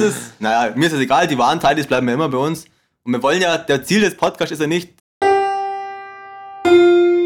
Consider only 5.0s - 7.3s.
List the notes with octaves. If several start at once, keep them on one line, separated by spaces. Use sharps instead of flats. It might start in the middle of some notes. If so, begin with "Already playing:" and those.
G4
F4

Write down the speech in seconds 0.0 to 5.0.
ist, naja, mir ist es egal, die wahren Teile bleiben ja immer bei uns. Und wir wollen ja, der Ziel des Podcasts ist ja nicht,